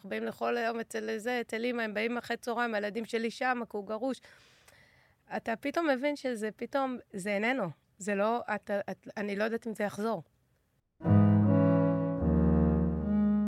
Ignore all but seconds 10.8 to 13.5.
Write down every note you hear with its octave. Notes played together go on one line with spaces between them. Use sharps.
G#2 E3
E3 C#4
D#2 F3
G#3